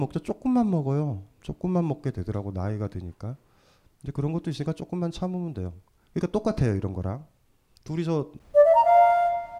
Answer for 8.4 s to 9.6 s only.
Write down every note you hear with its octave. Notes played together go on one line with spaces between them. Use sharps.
D5
E5
A#5
F5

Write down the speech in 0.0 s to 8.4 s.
먹자. 조금만 먹어요. 조금만 먹게 되더라고, 나이가 드니까. 이제 그런 것도 있으니까 조금만 참으면 돼요. 그러니까 똑같아요, 이런 거랑. 둘이서,